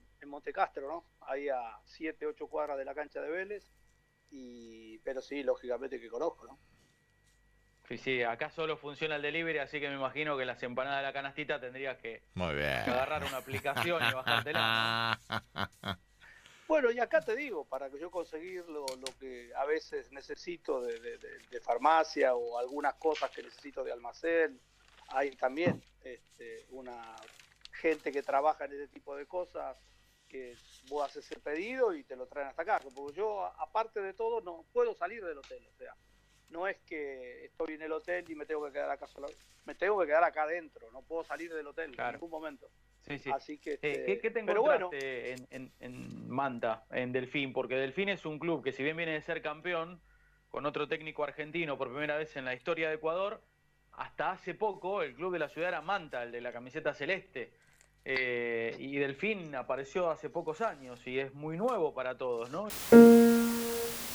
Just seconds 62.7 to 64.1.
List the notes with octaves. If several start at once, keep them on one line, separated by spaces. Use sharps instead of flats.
A#3